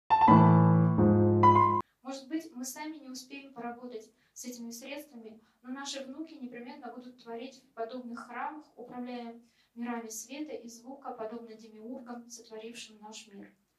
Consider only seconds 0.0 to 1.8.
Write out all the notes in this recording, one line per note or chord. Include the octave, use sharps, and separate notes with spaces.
A5
A5
A2 E3 B5
G#2 F3
B5
C6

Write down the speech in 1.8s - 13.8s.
Может быть, мы сами не успеем поработать с этими средствами, но наши внуки непременно будут творить в подобных храмах, управляя мирами света и звука, подобно демиургам, сотворившим наш мир.